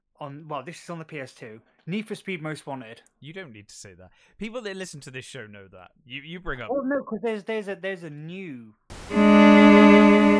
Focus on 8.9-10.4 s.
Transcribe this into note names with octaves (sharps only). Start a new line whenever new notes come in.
G#3 D4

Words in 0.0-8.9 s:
on well this is on the PS2 Need for Speed Most Wanted. You don't need to say that. People that listen to this show know that. You you bring up. Oh no, because there's there's a there's a new